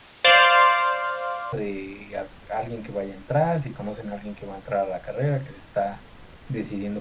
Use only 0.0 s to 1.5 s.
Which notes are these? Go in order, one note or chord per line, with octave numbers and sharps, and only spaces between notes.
C5 D5 F5